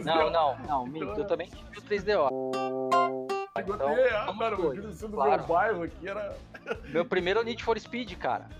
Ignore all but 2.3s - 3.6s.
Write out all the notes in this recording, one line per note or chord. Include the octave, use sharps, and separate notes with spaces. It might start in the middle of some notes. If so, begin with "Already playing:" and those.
Already playing: C3
G4
C5 F5 C6
G4